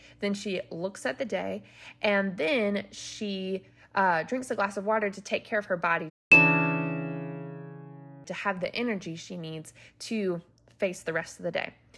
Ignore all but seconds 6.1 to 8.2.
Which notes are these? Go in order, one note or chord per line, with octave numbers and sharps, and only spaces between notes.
C#3 E3 D4 E7